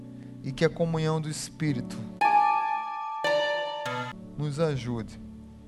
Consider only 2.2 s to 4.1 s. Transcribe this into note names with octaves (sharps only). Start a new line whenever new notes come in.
G#5 A5 D6
D5 A#5
B2